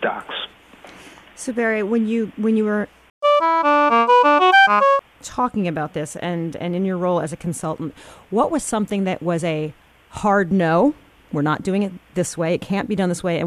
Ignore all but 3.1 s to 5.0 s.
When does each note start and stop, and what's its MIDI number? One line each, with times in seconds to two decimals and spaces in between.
3.24 3.36 74
3.41 3.60 64
3.63 3.89 62
3.90 4.03 58
4.08 4.20 71
4.24 4.36 62
4.40 4.48 66
4.53 4.66 79
4.67 4.78 56
4.81 4.96 73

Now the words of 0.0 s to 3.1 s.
docs. So Barry, when you when you were